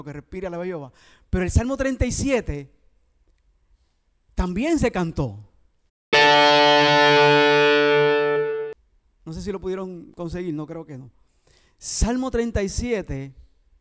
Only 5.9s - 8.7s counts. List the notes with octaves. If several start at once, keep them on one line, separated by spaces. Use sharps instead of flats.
A4 D5